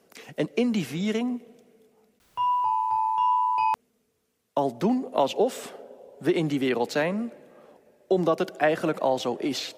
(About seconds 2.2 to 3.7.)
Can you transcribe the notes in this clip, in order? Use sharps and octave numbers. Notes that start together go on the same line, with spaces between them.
B5
A5
A5
B5
A5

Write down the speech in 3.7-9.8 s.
al doen alsof we in die wereld zijn, omdat het eigenlijk al zo is.